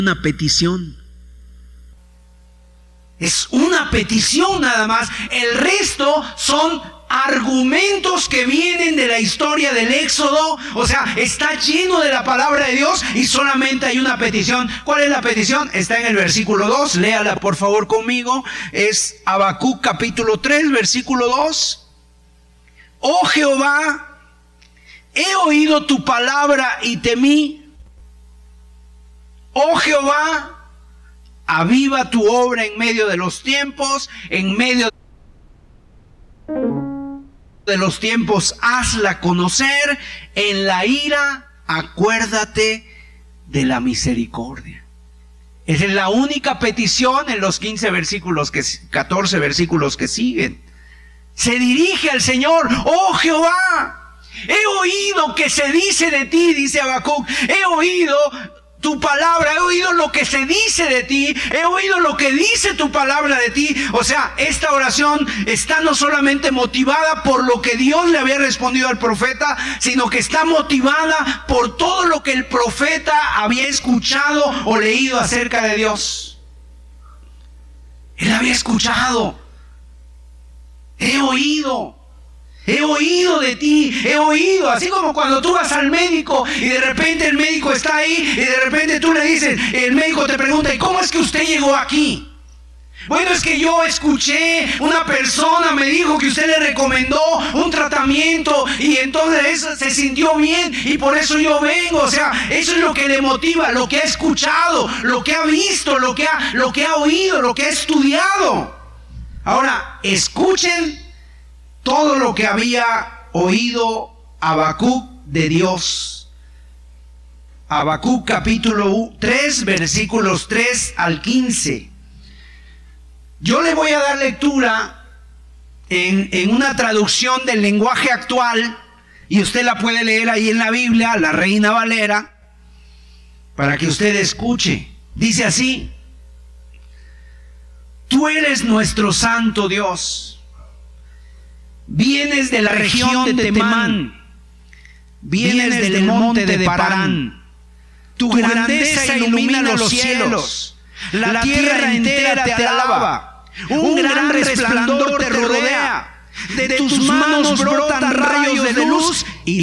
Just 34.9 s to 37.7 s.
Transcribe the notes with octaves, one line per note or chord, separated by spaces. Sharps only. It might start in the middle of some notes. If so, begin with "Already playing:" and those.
D#4
C4
A#3
C#3
C#4